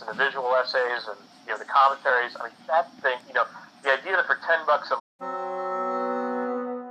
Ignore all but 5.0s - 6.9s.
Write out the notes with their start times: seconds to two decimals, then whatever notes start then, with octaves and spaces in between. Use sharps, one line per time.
5.20 F#3 C4
5.71 B3